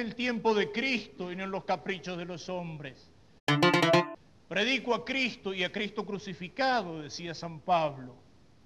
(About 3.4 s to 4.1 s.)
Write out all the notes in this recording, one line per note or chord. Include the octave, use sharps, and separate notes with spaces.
D3
F3
F3
E3
F3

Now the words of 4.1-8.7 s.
Predico a Cristo y a Cristo crucificado, decía San Pablo.